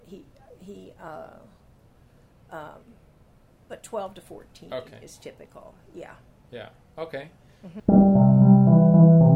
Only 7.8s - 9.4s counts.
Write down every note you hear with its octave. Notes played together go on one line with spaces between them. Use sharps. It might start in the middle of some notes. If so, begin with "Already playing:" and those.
G3
C3
G3
E3
E3
C3